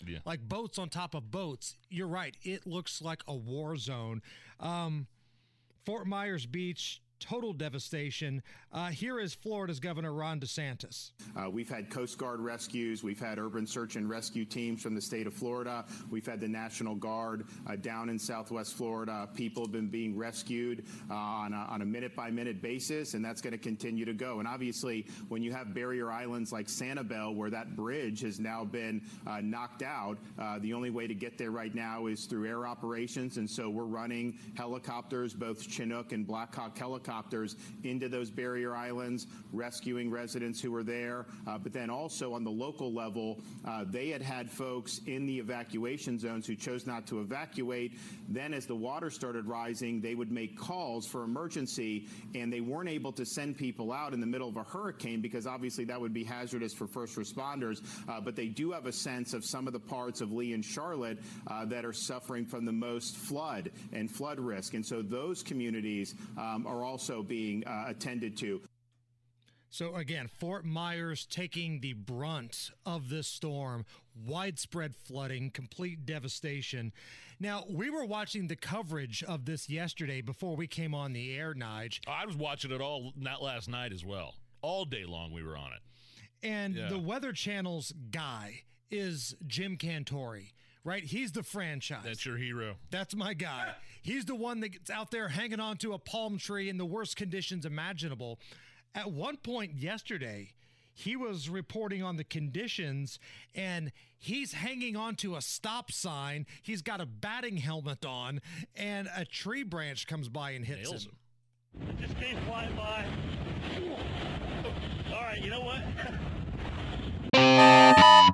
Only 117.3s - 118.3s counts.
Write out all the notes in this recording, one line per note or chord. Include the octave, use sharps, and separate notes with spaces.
C4 G4
D#5 A5
F#2 B5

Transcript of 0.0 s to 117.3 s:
Yeah. like boats on top of boats. You're right. It looks like a war zone. Um, Fort Myers Beach, total devastation. Uh, here is Florida's Governor Ron DeSantis. Uh, we've had Coast Guard rescues. We've had urban search and rescue teams from the state of Florida. We've had the National Guard uh, down in Southwest Florida. People have been being rescued uh, on a, on a minute by minute basis, and that's going to continue to go. And obviously, when you have barrier islands like Sanibel, where that bridge has now been uh, knocked out, uh, the only way to get there right now is through air operations. And so we're running helicopters, both Chinook and Black Hawk helicopters, into those barrier islands, rescuing residents who were there. Uh, but then also on the local level, uh, they had had folks in the evacuation zones who chose not to evacuate. Then, as the water started rising, they would make calls for emergency, and they weren't able to send people out in the middle of a hurricane because obviously that would be hazardous for first responders. Uh, but they do have a sense of some of the parts of Lee and Charlotte uh, that are suffering from the most flood and flood risk. And so those communities um, are also being uh, attended to. So again, Fort Myers taking the brunt of this storm, widespread flooding, complete devastation. Now, we were watching the coverage of this yesterday before we came on the air, Nige. I was watching it all not last night as well. All day long we were on it. And Yeah. the Weather Channel's guy is Jim Cantore, right? He's the franchise. That's your hero. That's my guy. He's the one that's out there hanging onto a palm tree in the worst conditions imaginable. At one point yesterday, he was reporting on the conditions and he's hanging onto a stop sign. He's got a batting helmet on, and a tree branch comes by and hits Nails him. him. Just came flying by. All right, you know what? I